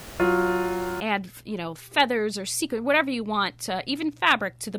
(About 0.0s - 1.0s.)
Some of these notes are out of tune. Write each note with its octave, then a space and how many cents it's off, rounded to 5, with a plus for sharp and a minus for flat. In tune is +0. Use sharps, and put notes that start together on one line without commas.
F#3 +0 F4 +10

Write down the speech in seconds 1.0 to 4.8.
add, you know, feathers or sequin, whatever you want, uh, even fabric to the